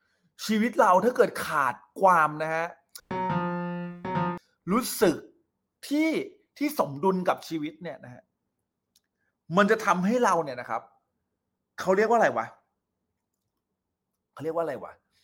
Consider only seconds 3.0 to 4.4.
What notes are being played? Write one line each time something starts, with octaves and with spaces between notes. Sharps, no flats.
F#3
F3
F#3
F3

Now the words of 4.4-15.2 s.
รู้สึกที่ที่สมดุลกับชีวิตเนี่ยนะฮะมันจะทำให้เราเนี่ยนะครับเขาเรียกว่าอะไรวะเขาเรียกว่าอะไรวะ